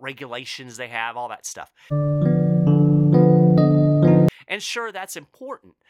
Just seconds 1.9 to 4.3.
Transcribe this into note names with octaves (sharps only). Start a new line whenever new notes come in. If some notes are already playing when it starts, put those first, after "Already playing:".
Already playing: D3 D5
F3 B3
D3
F3 B3
D3 D#5
F3 B3 D#4